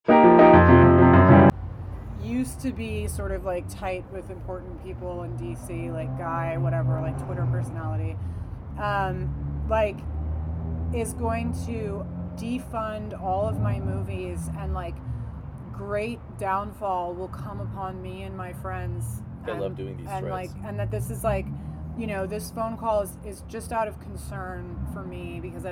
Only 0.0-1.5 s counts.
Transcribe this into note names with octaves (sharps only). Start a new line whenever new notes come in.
A#3 D#4 G4 A#4
F3
A#3 D#4 G4 A#4
F2
C3 F3
F2
C3 F3
F#2
C#3 E3 G3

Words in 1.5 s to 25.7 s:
used to be sort of like tight with important people in DC, like guy, whatever, like Twitter personality, um, like is going to defund all of my movies and like great downfall will come upon me and my friends. And, love doing these and threads. like and that this is like you know this phone call is, is just out of concern for me because i